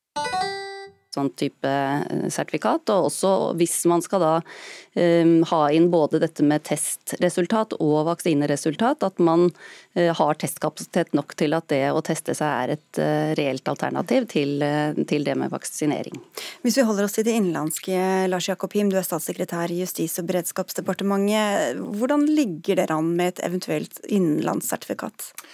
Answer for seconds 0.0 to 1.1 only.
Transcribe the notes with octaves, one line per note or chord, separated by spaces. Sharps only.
D4
B4
F#4
G4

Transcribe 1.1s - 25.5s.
sånt type sertifikat. Og også hvis man skal da um, ha inn både dette med testresultat og vaksineresultat, at man har testkapasitet nok til at det å teste seg er et eh, reelt alternativ til, eh, til det med vaksinering. Hvis vi holder oss til det innenlandske, Lars Jakob Him, du er statssekretær i Justis- og beredskapsdepartementet. Hvordan ligger dere an med et eventuelt innenlandssertifikat?